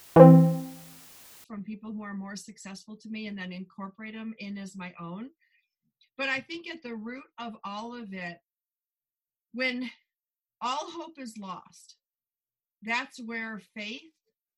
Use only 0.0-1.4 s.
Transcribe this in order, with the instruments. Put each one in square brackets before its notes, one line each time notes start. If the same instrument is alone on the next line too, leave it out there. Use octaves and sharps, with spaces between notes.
[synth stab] E3 C4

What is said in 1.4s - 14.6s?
from people who are more successful to me, and then incorporate them in as my own. But I think at the root of all of it, when all hope is lost, that's where faith